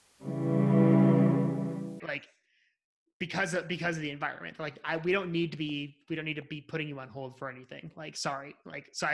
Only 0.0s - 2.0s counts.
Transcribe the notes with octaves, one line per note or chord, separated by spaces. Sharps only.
C#3 E3 G3